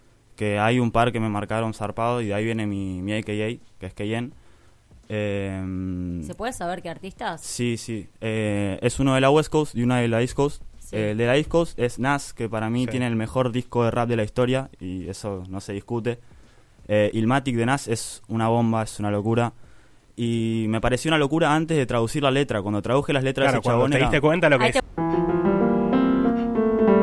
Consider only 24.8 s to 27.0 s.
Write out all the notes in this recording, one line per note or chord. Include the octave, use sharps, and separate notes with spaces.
E3
F3
F3
G3
A#3
C4
A#3
A3
A3
G3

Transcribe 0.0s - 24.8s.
que hay un par que me marcaron zarpado y de ahí viene mi, mi AKA, que es Keyen. Eh, ¿Se puede saber qué artistas? Sí, sí. Eh, es uno de la West Coast y uno de la East Coast. Sí. Eh, el de la East Coast es Nas, que para mí Sí. tiene el mejor disco de rap de la historia y eso no se discute. Eh, Ilmatic de Nas es una bomba, es una locura. Y me pareció una locura antes de traducir la letra. Cuando traduje las letras Claro, de ese chabón te era, diste cuenta lo que te